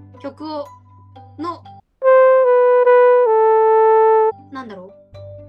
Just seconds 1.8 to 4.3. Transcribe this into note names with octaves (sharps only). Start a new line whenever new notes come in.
C5
B4
B4
A4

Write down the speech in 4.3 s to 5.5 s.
なんだろう。